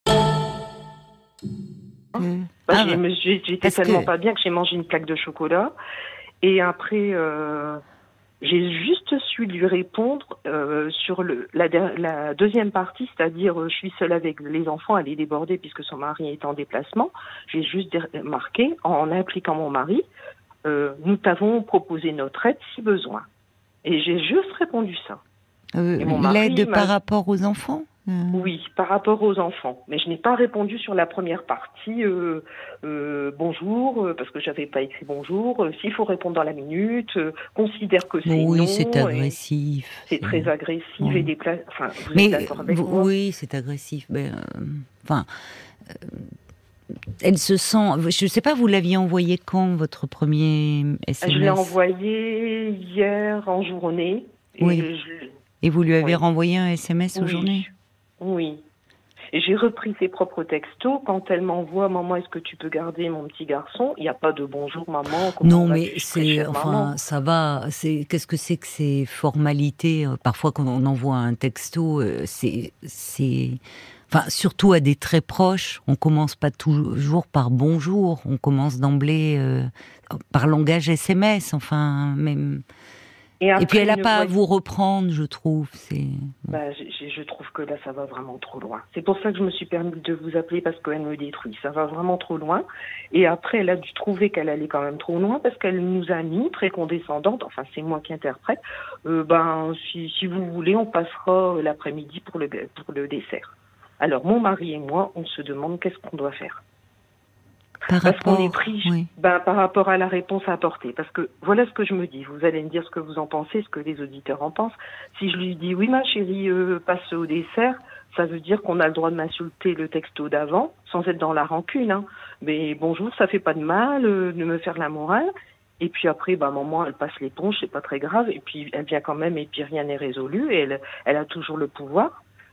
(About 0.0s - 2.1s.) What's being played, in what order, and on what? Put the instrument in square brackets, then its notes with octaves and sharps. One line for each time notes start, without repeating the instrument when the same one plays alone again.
[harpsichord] A4 E5 A5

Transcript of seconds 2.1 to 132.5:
que Bah, Ah, J'étais tellement que- pas bien que j'ai mangé une plaque de chocolat. Et après, euh, j'ai juste su lui répondre euh, sur le, la, deuxième partie, c'est-à-dire euh, je suis seule avec les enfants, elle est débordée puisque son mari est en déplacement. J'ai juste marqué, en impliquant mon mari, nous t'avons proposé notre aide si besoin. Et j'ai juste répondu ça. l'aide par rapport aux enfants? Euh, Oui, par rapport aux enfants. Mais je n'ai pas répondu sur la première partie. euh, euh, bonjour, euh, parce que j'avais pas écrit bonjour. S'il faut répondre dans la minute, euh, considère que c'est Oui, c'est agressif. C'est très agressif Oui. et déplacé. Enfin, vous Mais êtes d'accord avec vous- moi oui, c'est agressif. Enfin, elle se sent. Je ne sais pas, vous l'aviez envoyé quand votre premier SMS Je l'ai envoyé hier en journée. Et Oui. je- Et vous lui avez Oui. renvoyé un SMS aujourd'hui Oui. J'ai repris ses propres textos. Quand elle m'envoie, maman, est-ce que tu peux garder mon petit garçon? Il n'y a pas de bonjour, maman. Non, mais c'est enfin ça va. C'est qu'est-ce que c'est que ces formalités? Parfois, quand on envoie un texto, euh, c'est c'est enfin surtout à des très proches. On commence pas toujours par bonjour. On commence d'emblée euh, par langage SMS. Enfin même. Et, après, puis elle n'a pas à vous reprendre, je trouve. C'est Bah, je, je- je trouve que là, ça va vraiment trop loin. C'est pour ça que je me suis permis de vous appeler parce qu'elle me détruit. Ça va vraiment trop loin. Et après, elle a dû trouver qu'elle allait quand même trop loin parce qu'elle nous a mis très condescendante. Enfin, c'est moi qui interprète. Euh, ben, si, si vous voulez, on passera euh, l'après-midi pour le pour le dessert. Alors, mon mari et moi, on se demande qu'est-ce qu'on doit faire. Par Parce qu'on est pris oui. ben, par rapport à la réponse à apporter. Parce que voilà ce que je me dis. Vous allez me dire ce que vous en pensez, ce que les auditeurs en pensent. Si je lui dis oui, ma chérie, euh, passe au dessert, ça veut dire qu'on a le droit de m'insulter le texto d'avant, sans être dans la rancune. Hein. Mais bonjour, ça fait pas de mal euh, de me faire la morale. Et puis après, bah, maman, elle passe l'éponge, c'est pas très grave. Et puis elle vient quand même, et puis rien n'est résolu. Et elle, elle a toujours le pouvoir.